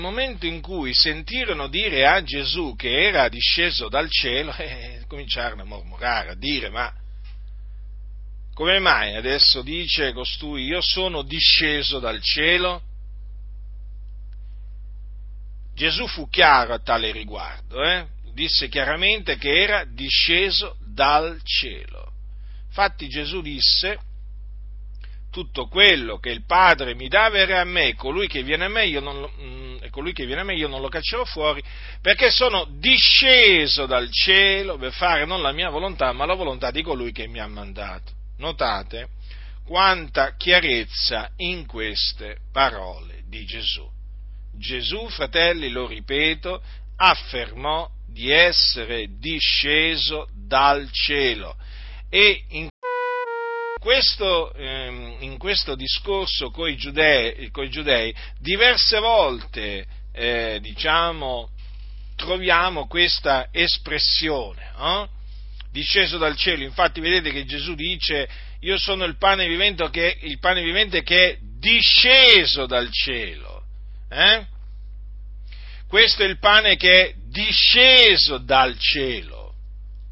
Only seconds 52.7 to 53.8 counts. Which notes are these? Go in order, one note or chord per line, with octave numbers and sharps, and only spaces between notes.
B4
A#4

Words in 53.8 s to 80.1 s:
questo, ehm, in questo discorso con i giudei, giudei diverse volte, eh, diciamo, troviamo questa espressione, eh? disceso dal cielo. Infatti vedete che Gesù dice, io sono il pane vivente che, il pane vivente che è disceso dal cielo. Eh? Questo è il pane che è disceso dal cielo.